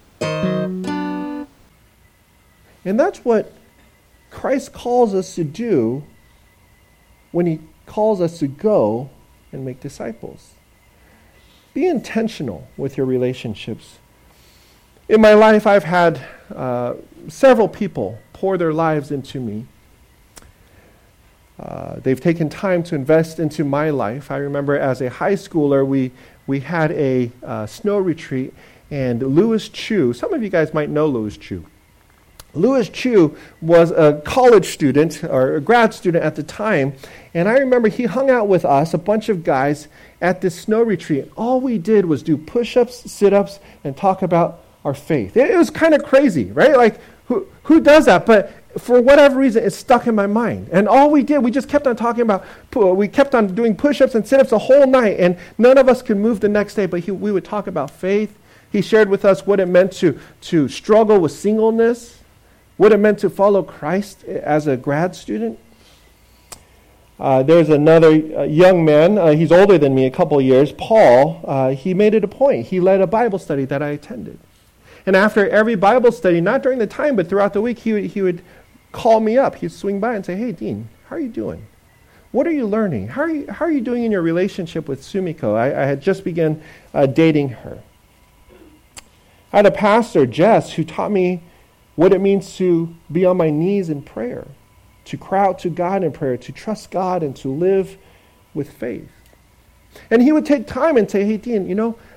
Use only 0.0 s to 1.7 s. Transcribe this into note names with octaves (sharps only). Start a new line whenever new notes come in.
D#3 C5 D#5
F#3
B3 D4